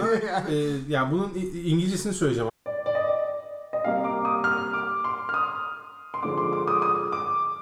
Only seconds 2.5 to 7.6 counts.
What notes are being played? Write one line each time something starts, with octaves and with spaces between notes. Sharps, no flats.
D5
D5
D#5
D#5
C3 G3 A#3 F5
D6
D#6
F6
D6
C6
F6
D#6
C6
D3 F3 G#3 D6
C6
D6
D#6
D#6
D6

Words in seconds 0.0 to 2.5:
deniyor yani. e, yani bunun İngilizcesini söyleyeceğim